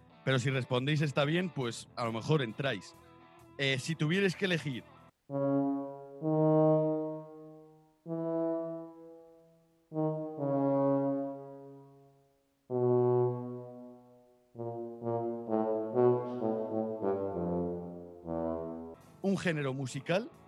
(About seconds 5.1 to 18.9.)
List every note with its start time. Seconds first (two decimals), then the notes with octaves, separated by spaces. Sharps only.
5.30 C#3
6.23 D#3
8.08 E3
9.93 D#3
10.39 C#3
12.70 B2
14.56 A#2
15.02 A#2
15.48 A2
15.94 B2
16.41 A2
16.72 A2
17.02 G2
17.33 F2
18.25 E2